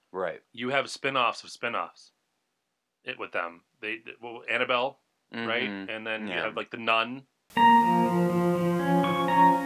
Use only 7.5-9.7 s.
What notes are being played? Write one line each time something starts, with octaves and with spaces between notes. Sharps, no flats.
A#3 A#5
F3
F3
F3
F3
C#4
F3 C#6
C#4 A#5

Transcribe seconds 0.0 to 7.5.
Right. You have spin-offs of spin-offs. It with them. They well, Annabelle, right? Mhm. And then you have like the Nun,